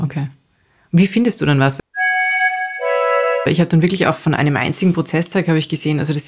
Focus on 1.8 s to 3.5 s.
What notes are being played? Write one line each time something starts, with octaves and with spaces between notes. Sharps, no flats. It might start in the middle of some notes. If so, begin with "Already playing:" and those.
F#5 G#6
B4 C#5 E5